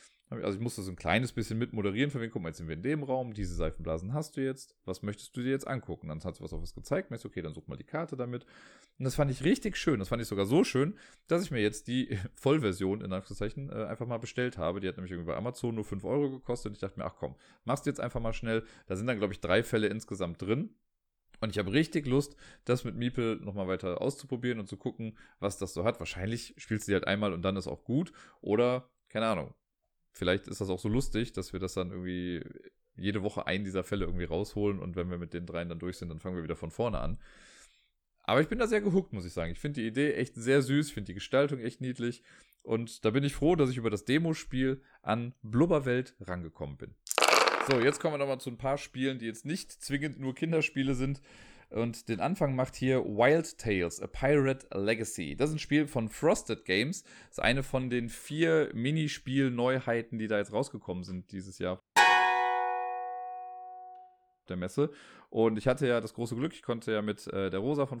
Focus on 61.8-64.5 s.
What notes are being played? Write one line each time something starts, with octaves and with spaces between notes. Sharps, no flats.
F#4 B4 G#5 A#5